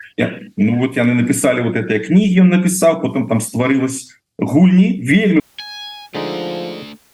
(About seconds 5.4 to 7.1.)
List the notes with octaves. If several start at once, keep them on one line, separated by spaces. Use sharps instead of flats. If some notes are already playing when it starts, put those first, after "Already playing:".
G#5
D3 F3 G#3 A3 D4 D#4